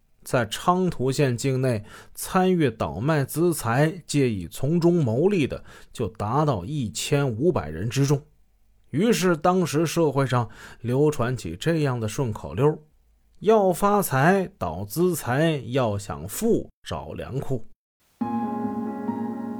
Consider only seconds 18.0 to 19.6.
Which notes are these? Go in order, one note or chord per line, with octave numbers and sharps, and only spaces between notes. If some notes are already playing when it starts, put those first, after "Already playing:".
A#2 G#5
G#3 C#4
A#2
G#3 C#4
A#2 A#5
G#3 C#4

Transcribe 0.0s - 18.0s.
在昌图县境内参与倒卖资财、借以从中牟利的，就达到一千五百人之众。于是，当时社会上流传起这样的顺口溜。要发财倒资财，要想富找粮库。